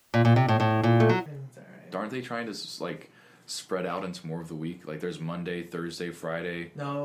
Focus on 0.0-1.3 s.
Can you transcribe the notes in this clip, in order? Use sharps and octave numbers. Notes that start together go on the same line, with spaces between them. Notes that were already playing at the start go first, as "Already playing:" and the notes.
A#2
A#2
C3
A2
A2
A#2
A3
F#3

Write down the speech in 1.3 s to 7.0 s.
it's alright. Aren't they trying to like spread out into more of the week? Like there's Monday, Thursday, Friday. No.